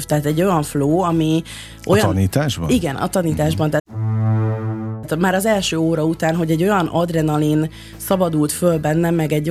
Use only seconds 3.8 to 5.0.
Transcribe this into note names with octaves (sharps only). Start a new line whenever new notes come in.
A2